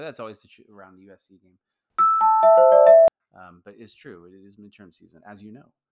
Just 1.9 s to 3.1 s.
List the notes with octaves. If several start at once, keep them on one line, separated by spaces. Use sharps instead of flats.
E6
A5
E5
C5
D5
E5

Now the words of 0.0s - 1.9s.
But that's always the tr- around the USC game.